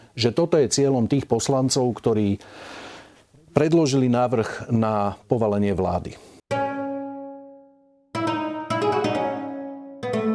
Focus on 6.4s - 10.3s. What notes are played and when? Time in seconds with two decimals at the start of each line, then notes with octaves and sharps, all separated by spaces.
6.51 C#4
8.15 E4
8.27 D#4
8.70 E4
8.82 G#4
8.92 F#4
9.04 D#4
9.15 C#4
10.03 B3
10.13 A3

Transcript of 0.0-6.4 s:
že toto je cieľom tých poslancov, ktorí predložili návrh na povalenie vlády.